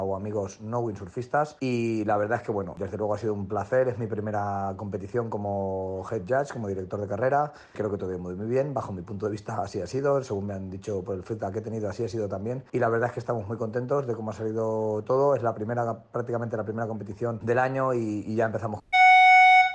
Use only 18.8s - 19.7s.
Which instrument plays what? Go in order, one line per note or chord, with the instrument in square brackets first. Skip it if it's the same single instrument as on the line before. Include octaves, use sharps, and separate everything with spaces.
[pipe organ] F#5